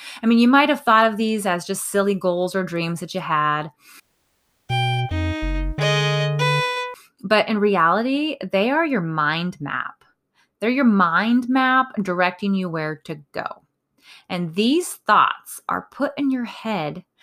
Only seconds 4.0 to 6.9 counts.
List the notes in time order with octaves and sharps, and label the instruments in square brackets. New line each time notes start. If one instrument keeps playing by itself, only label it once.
[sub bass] B2 [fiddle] G5
[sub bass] F2 [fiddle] D#4
[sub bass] F#1
[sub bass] D3 [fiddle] G#3 D#5
[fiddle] B4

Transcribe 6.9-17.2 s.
but in reality, they are your mind map. They're your mind map directing you where to go. And these thoughts are put in your head